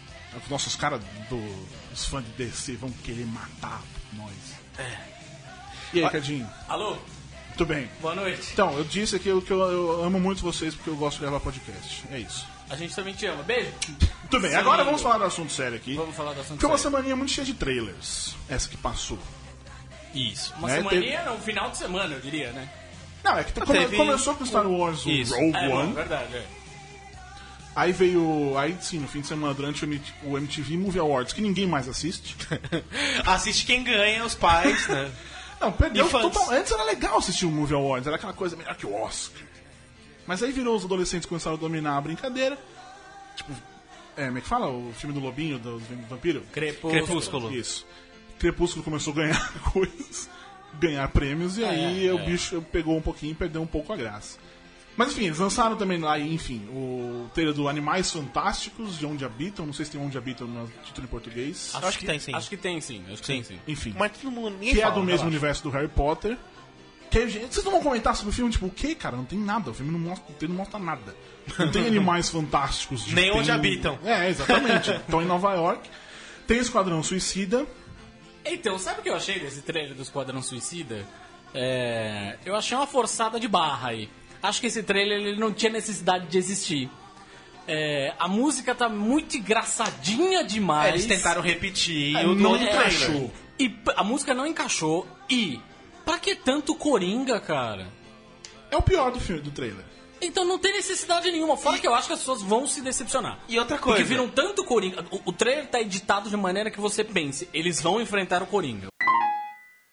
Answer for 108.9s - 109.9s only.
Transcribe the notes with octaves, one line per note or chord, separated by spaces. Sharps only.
B6
C6
A#5
G#5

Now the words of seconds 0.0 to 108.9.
Os nossos caras do. Os fãs de DC vão querer matar nós. É. E aí, Cadinho? Alô, Muito bem. boa noite. Então, eu disse aqui que eu, eu amo muito vocês porque eu gosto de gravar podcast. É isso. A gente também te ama. Beijo. Muito bem, Sim. agora vamos falar do assunto sério aqui. Vamos falar do assunto Foi uma sério. semaninha muito cheia de trailers. Essa que passou. Isso. Uma né, semaninha, não, um final de semana, eu diria, né? Não, é que come- Teve- começou com Star Wars o Isso. Rogue É, One. não, verdade, é. Aí veio. Aí sim, no fim de semana, durante o MT o MTV Movie Awards, que ninguém mais assiste. Assiste quem ganha, os pais, né? Não, perdeu total. Antes era legal assistir o Movie Awards, era aquela coisa melhor que o Oscar. Mas aí virou os adolescentes começaram a dominar a brincadeira. Tipo, é, como é que fala? O filme do Lobinho, do, do vampiro? Crepúsculo. Crepúsculo. Isso. Crepúsculo começou a ganhar coisas, ganhar prêmios, e aí é. o bicho pegou um pouquinho e perdeu um pouco a graça. Mas enfim, eles lançaram também lá, enfim, o trailer do Animais Fantásticos, de Onde Habitam, não sei se tem Onde Habitam no título em português. Acho que tem, sim. Acho que tem sim. Acho que tem sim. Enfim, Mas todo mundo, ninguém que é fala, do mesmo universo do Harry Potter. Que, vocês não vão comentar sobre o filme? Tipo, o que, cara? Não tem nada. O filme não mostra, não mostra nada. Não tem animais fantásticos. de- Nem tem onde o- habitam. É, exatamente. Estão em Nova York. Tem Esquadrão Suicida. Então, sabe o que eu achei desse trailer do Esquadrão Suicida? É, eu achei uma forçada de barra aí. Acho que esse trailer ele não tinha necessidade de existir. É, a música tá muito engraçadinha demais. É, eles tentaram repetir É, o não do trailer. encaixou. E a música não encaixou. E pra que tanto Coringa, cara? É o pior do filme, do trailer. Então não tem necessidade nenhuma. Fora que eu acho que as pessoas vão se decepcionar. E outra Porque coisa. viram tanto Coringa. O, o trailer tá editado de maneira que você pense, eles vão enfrentar o Coringa.